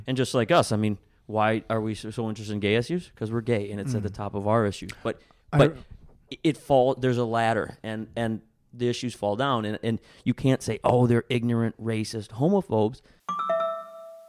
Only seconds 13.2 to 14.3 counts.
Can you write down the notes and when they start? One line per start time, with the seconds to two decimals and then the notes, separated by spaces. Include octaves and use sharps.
13.29 D6
13.39 E6
13.49 E5
13.60 E6